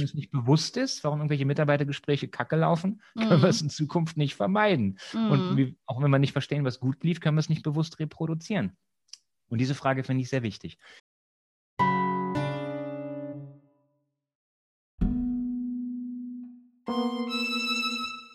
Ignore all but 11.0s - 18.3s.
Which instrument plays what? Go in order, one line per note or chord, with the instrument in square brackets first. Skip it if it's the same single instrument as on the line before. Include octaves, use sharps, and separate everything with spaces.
[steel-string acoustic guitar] C#3 F#3 [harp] B5
[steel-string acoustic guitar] C#3 D4
[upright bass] A3 B3
[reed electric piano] A#3 B3 [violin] C6
[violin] E6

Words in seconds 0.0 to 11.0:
wenn uns nicht bewusst ist, warum irgendwelche Mitarbeitergespräche kacke laufen, können mm. wir es in Zukunft nicht vermeiden. Mm. Und wir, auch wenn wir nicht verstehen, was gut lief, können wir es nicht bewusst reproduzieren. Und diese Frage finde ich sehr wichtig.